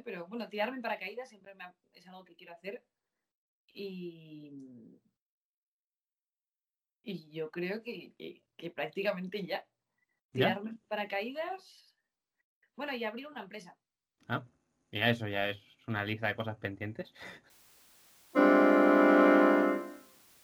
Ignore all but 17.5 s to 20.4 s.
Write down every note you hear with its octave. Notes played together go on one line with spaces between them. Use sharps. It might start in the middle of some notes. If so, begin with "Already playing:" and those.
G3 G#3 C4 D4 E4 F4